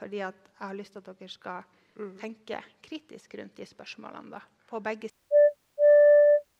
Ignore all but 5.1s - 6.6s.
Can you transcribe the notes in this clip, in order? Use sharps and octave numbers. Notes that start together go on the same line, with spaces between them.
D5
D5